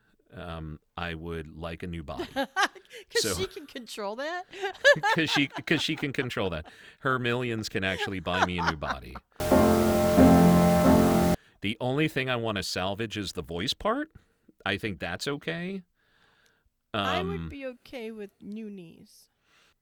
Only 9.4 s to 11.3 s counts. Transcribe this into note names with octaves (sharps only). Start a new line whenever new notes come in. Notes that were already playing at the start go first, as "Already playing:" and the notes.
Already playing: F2 C3 F3 C4
F2 C3 F3 A3 C4
F2 C3 F3 A3 C4
F2 C3 F3 A3 C4